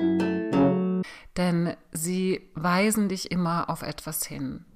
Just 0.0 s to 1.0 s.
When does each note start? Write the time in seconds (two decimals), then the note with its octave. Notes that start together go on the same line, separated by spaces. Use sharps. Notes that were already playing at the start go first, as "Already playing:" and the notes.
Already playing: F#2 E4
0.20 A3
0.53 C#3 F#3